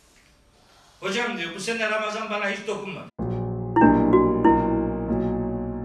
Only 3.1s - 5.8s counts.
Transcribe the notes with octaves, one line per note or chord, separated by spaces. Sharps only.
A#1 A#2 F#3
E4
B1 A#2 G3 A#3 D4
F#4
B1 A#2 A#3 E4
B1 A#2 F#3